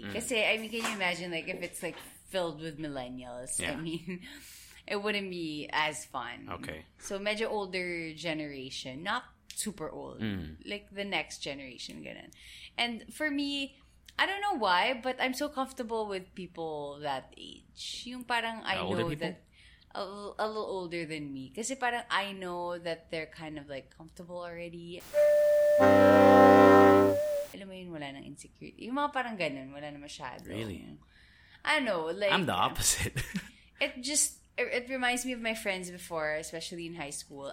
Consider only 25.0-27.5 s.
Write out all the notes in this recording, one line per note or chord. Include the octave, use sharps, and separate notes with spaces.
D5
G2 C4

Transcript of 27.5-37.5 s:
Alam mo yun, wala nang insecurity. Yung mga parang ganun, wala na masyado. Really? I don't know. Like, I'm the opposite. it just it, it reminds me of my friends before, especially in high school.